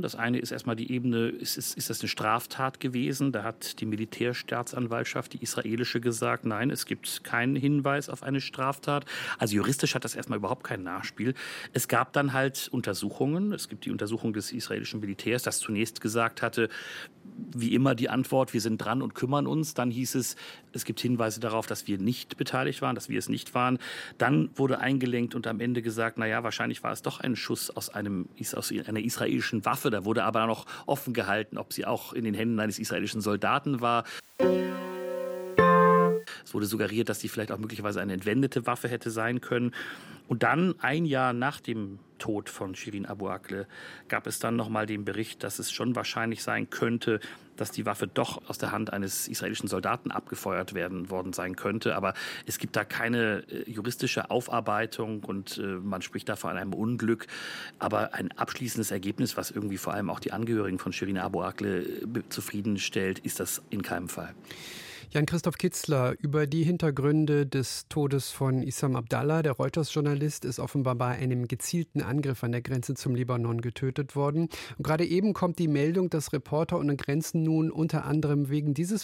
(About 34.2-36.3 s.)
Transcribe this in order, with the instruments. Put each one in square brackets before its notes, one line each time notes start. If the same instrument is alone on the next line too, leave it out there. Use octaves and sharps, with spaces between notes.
[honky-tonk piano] F#3 C4
[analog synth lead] F3 [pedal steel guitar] A4 D#6 [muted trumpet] C5 [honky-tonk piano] A6